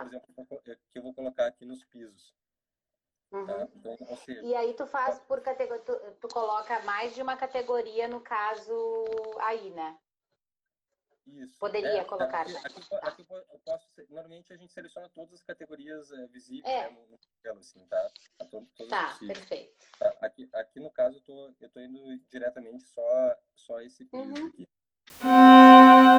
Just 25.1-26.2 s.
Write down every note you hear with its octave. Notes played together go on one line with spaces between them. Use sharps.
C4 F#5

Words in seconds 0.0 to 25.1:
por exemplo, que eu vou colocar aqui nos pisos. Uhum. Tá? Então, seja, e aí tu faz por categoria, tu, tu, coloca mais de uma categoria no caso aí, né? Isso. Poderia é, colocar. Aqui, aqui, aqui, eu posso, normalmente a gente seleciona todas as categorias é, visíveis é. né, no modelo, assim, tá? Todas tá, perfeito. Tá? Aqui, aqui no caso eu tô, eu tô indo diretamente só, só esse uhum. aqui.